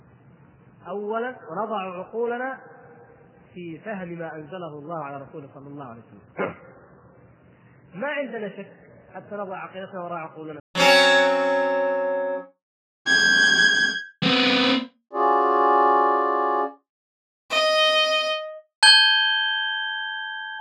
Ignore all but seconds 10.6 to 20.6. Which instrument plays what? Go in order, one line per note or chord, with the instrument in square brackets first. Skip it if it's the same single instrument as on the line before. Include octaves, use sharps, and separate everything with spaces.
[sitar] F#3 C4 C#4
[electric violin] G6 G#6
[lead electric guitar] B3 C4
[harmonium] C#4 F4 F#4 G#4 D5
[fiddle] D#5
[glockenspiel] A5 G6 G#6 G7